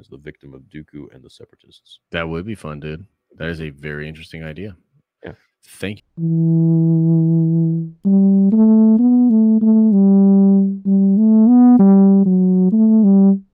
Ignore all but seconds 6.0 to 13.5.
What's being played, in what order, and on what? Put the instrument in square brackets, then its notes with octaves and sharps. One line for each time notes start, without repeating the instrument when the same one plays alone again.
[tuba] E3
G3
A3
B3
A3
A3
G3
G3
A3
B3
G3
F#3
A3
G3